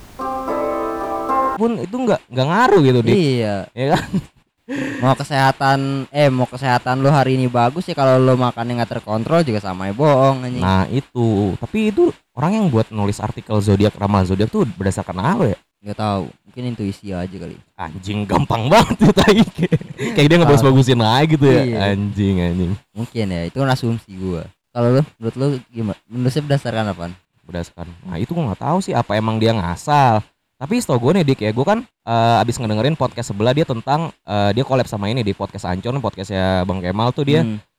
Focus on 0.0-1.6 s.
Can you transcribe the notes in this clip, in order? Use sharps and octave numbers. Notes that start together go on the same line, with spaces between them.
C4 G4
E4 A4 D5 D#5
E4 G4
C4 A#4 C5 A5